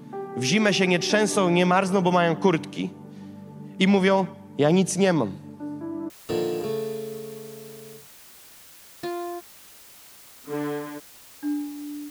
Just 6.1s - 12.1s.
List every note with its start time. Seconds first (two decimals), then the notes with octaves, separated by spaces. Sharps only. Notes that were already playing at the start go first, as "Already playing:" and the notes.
6.29 A#2 D3 D#3 F3 F4
6.61 C#3 A3
9.03 F4
10.47 D3
11.43 D4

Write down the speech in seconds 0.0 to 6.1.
w zimę się nie trzęsą, nie marzną, bo mają kurtki i mówią: Ja nic nie mam.